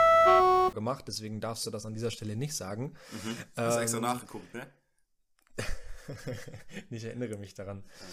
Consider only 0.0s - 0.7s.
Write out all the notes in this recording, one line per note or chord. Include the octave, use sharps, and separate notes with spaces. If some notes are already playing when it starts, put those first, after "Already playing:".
Already playing: E5
F#4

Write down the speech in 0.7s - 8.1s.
gemacht, deswegen darfst du das an dieser Stelle nicht sagen. Hast Ähm, extra nachgeguckt, ne? Ich erinnere mich daran.